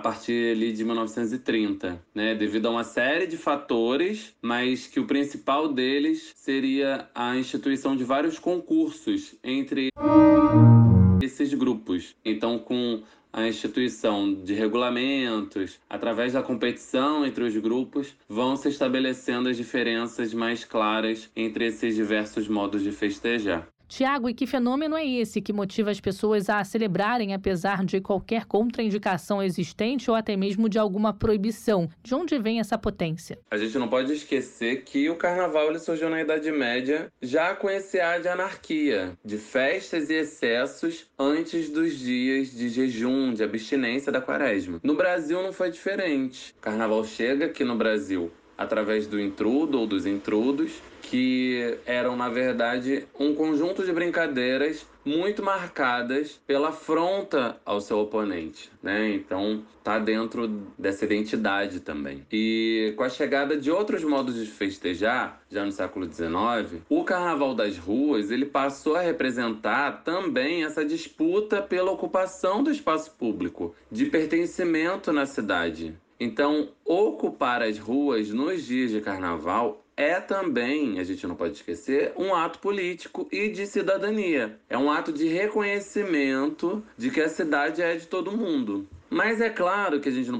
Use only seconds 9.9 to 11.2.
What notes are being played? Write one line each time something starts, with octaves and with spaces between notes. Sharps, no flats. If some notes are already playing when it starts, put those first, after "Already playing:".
D4 D#4
A#2
F#2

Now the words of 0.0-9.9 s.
partir ali de 1930, né? Devido a uma série de fatores, mas que o principal deles seria a instituição de vários concursos entre